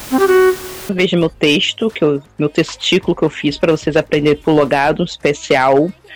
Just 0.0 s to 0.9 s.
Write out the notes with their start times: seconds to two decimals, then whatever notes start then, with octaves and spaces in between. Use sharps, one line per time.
0.11 C4
0.19 G4
0.28 F#4